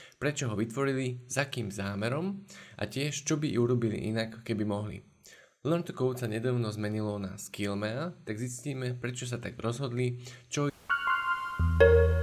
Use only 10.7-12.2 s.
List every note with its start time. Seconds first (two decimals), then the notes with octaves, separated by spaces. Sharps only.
10.90 C#6 F6 F#6
11.07 C6 F6
11.60 E2
11.80 A#4 C#5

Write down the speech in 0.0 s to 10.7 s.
prečo ho vytvorili, za akým zámerom a tiež čo by urobili inak, keby mohli. Learn to Code sa nedávno zmenilo na Skillmea, tak zistíme, prečo sa tak rozhodli, čo